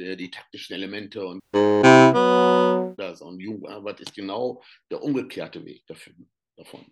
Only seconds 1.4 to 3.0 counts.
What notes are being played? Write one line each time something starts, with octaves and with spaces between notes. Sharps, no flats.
G#2
C3 E4
F#3 B3